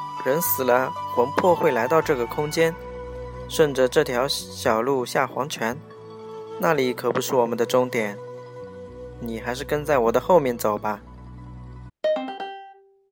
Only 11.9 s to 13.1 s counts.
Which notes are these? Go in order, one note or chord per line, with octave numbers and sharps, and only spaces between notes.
D#5
C4
G4
G4